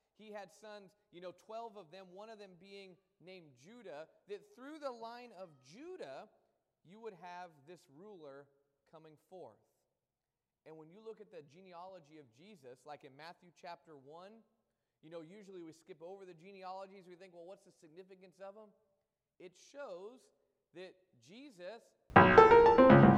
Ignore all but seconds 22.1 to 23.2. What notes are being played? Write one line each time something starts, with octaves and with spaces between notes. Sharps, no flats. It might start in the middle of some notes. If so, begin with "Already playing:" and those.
B1
A4
A#4
A5
C4
C#2
C2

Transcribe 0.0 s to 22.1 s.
He had sons, you know, 12 of them, one of them being named Judah, that through the line of Judah, you would have this ruler coming forth. And when you look at the genealogy of Jesus, like in Matthew chapter 1, you know, usually we skip over the genealogies. We think, well, what's the significance of them? It shows that Jesus